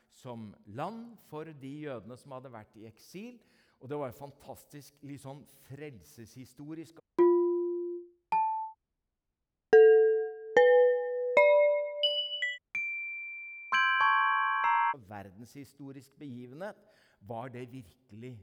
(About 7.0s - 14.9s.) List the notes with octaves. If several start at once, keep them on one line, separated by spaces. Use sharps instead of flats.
F4
A5
A4
B4
D5
F#7
B6
D7
C6 E6 G6 G#6 D7 F#7
A5 C#6 G#6
A#5 E6 C7